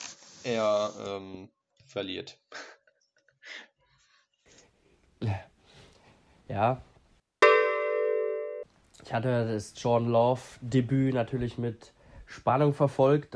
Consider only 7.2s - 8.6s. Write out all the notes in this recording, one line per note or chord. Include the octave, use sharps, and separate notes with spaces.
G4 A4 B4 D5